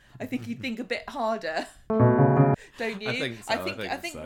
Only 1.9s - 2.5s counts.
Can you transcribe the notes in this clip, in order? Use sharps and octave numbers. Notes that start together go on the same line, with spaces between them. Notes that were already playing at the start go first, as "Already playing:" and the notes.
Already playing: A3
B2
C#3
C#3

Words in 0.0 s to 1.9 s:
I think he'd think a bit harder,